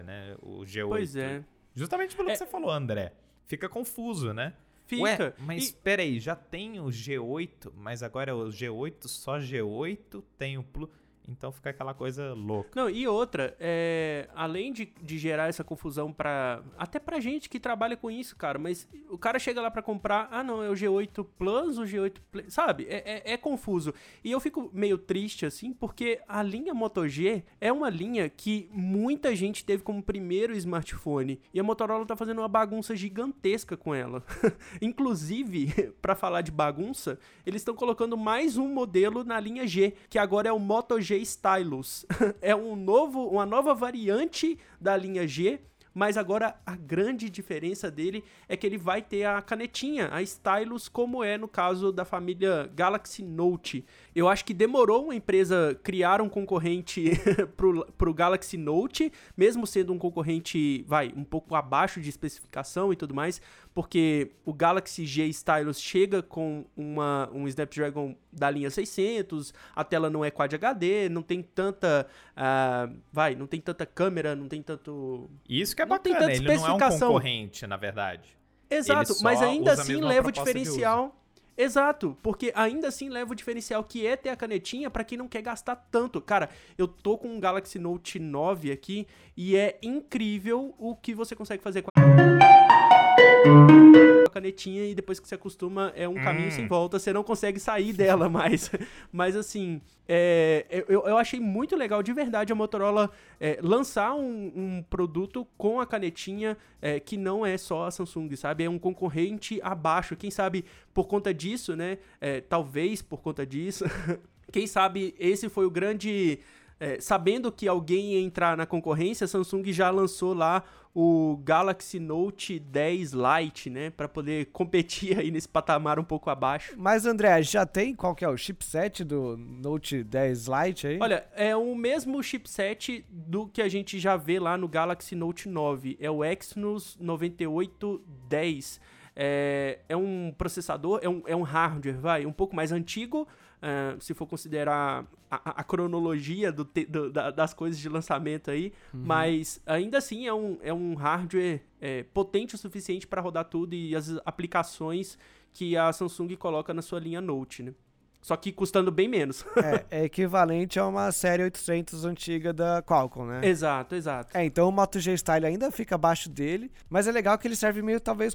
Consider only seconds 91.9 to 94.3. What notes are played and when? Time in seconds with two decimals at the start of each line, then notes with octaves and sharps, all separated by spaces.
91.97 C#3
92.18 F4
92.41 G5
92.70 A#5
92.91 F#5
93.18 B4
93.45 D3
93.69 D#4
93.94 B4